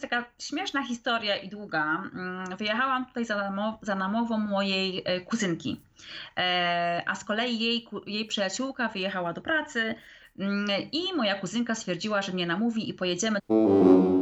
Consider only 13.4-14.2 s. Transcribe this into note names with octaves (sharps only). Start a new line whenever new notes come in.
A2
G2
F#2